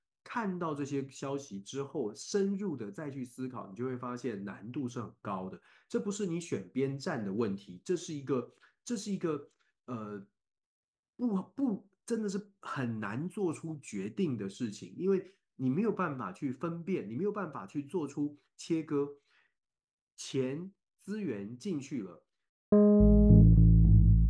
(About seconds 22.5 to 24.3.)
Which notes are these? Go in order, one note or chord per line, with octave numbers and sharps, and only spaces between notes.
G#3
A1
A1
A1
G#2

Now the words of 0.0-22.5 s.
看到这些消息之后，深入的再去思考，你就会发现难度是很高的。这不是你选边站的问题，这是一个，这是一个，呃，不不，真的是很难做出决定的事情，因为你没有办法去分辨，你没有办法去做出切割。钱资源进去了，